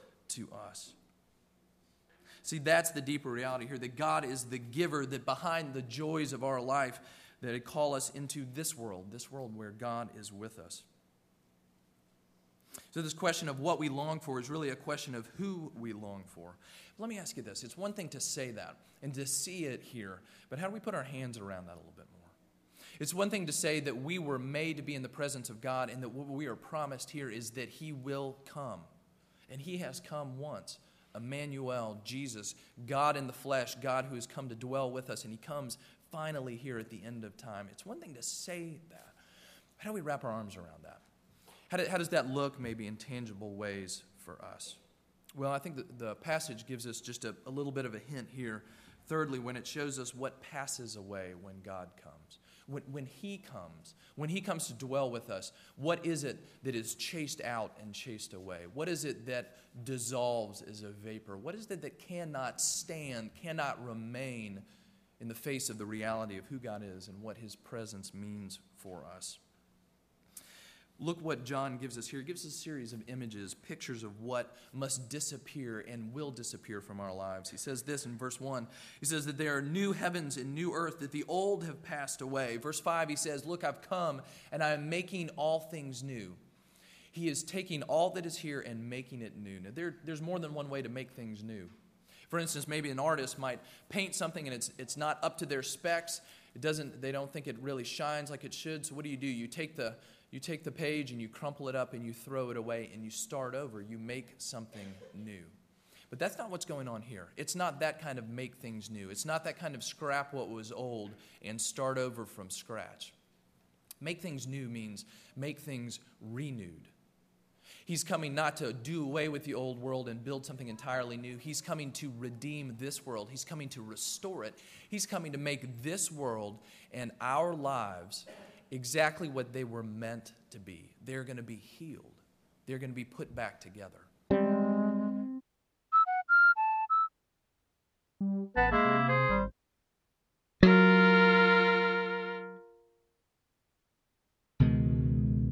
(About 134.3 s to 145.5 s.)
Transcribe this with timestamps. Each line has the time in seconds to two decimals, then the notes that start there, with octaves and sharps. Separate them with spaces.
134.31 G3 G#3 C4
135.93 E6
136.06 F#5
136.29 F6
136.57 A5
136.90 E6
138.21 G3
138.56 A1 B3 B4 A5
138.72 G#3 A#3 E4
138.85 C3
139.09 C3 G#4 C5
139.29 G#1 G3
140.63 F#3 F4 A#4
144.60 C#2 B2 D#3 G#3